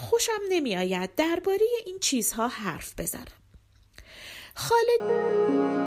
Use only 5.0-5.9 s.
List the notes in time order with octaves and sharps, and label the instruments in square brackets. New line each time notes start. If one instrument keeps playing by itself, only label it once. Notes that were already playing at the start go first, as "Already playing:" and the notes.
Already playing: [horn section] A#2 F3 G#3
[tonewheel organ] A#4
G#4
C#4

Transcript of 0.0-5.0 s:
خوشم نمی آید درباره این چیزها حرف بزنم. خاله